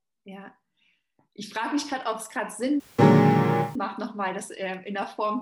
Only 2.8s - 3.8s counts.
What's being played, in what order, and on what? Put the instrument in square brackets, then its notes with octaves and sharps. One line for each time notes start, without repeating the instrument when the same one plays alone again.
[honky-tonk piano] A#2 D3 D#3 F#3 G#3 A#3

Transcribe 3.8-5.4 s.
macht, nochmal das äh, in der Form